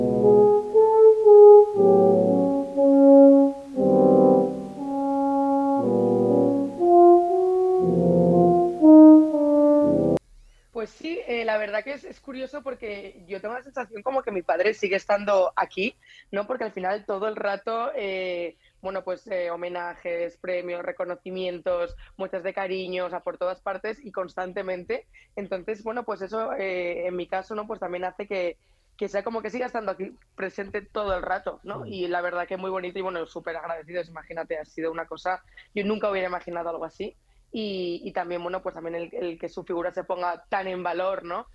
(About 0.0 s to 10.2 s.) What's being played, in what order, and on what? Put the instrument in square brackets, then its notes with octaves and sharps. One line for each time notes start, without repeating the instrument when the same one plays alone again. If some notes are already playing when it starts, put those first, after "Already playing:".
Already playing: [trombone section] C#2 B2 G#3 B3
G#4
A4
G#4
A2 F#3 B3 G4
C#4
C#4
F#2 D#3 G3 B3 C4
C#4
A#2 G3 B3
C#4
F4
F#4
E2 C3 F3 A#3
F4
D#4
D4
E2 C3 E3 G3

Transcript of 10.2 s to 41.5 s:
Pues sí, eh, la verdad que es, curioso porque yo tengo la sensación como que mi padre sigue estando aquí, ¿no? Porque al final todo el rato, eh, bueno, pues homenajes, premios, reconocimientos, muestras de cariño, o sea, por todas partes y constantemente. Entonces, bueno, pues eso en mi caso, ¿no? Pues también hace que, que sea como que siga estando aquí presente todo el rato, ¿no? Mm. Y la verdad que es muy bonito y bueno, súper agradecidos, imagínate, ha sido una cosa, yo nunca hubiera imaginado algo así. Y, también, bueno, pues también el, que su figura se ponga tan en valor, ¿no?